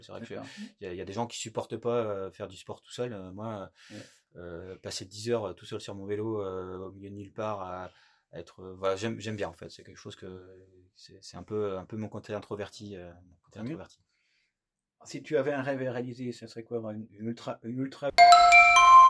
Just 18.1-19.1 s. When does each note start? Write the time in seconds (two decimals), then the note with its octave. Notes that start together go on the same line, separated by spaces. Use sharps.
18.18 F5
18.32 E6
18.52 D7
18.76 C6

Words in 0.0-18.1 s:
C'est vrai que D'accord. il y a, y a des gens qui supportent pas euh, faire du sport tout seul. Euh, moi, euh, passer 10 heures tout seul sur mon vélo euh, au milieu de nulle part, à, être, euh, voilà, j'aime j'aime bien en fait. C'est quelque chose que c'est c'est un peu un peu mon côté introverti, euh, mon côté introverti. Si tu avais un rêve à réaliser, ce serait quoi une, une ultra, une ultra,